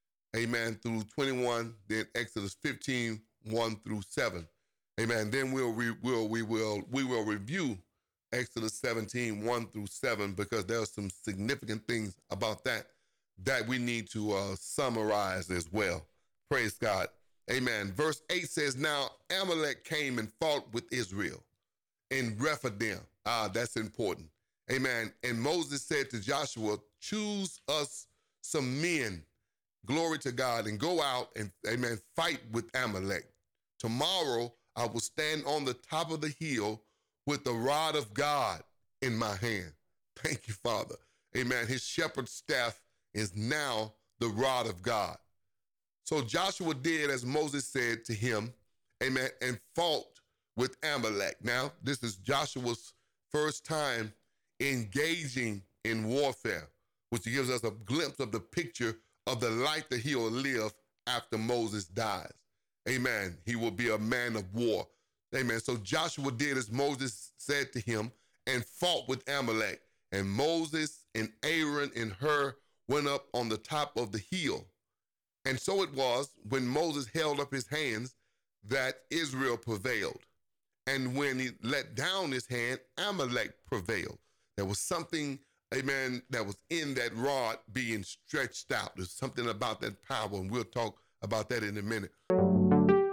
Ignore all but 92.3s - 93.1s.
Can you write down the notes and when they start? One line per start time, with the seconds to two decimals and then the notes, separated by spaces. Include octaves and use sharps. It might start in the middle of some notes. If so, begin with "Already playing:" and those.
Already playing: F#3 A3
92.38 G2
92.55 G1
92.71 D3
92.89 G4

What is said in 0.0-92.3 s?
amen, through 21. Then Exodus 15, 1 through 7. Amen. Then we'll re, we'll we will we will review Exodus 17, 1 through 7, because there are some significant things about that that we need to uh, summarize as well. Praise God. Amen. Verse 8 says, Now Amalek came and fought with Israel in Rephidim. Ah, that's important. Amen. And Moses said to Joshua, Choose us some men, glory to God, and go out and, amen, fight with Amalek. Tomorrow I will stand on the top of the hill with the rod of God in my hand. Thank you, Father. Amen. His shepherd's staff is now the rod of God. So Joshua did as Moses said to him, amen, and fought with Amalek. Now, this is Joshua's first time engaging in warfare, which gives us a glimpse of the picture of the life that he will live after Moses dies. Amen. He will be a man of war. Amen. So Joshua did as Moses said to him and fought with Amalek. And Moses and Aaron and Hur went up on the top of the hill. And so it was when Moses held up his hands that Israel prevailed. And when he let down his hand, Amalek prevailed. There was something, amen, that was in that rod being stretched out. There's something about that power, and we'll talk about that in a minute.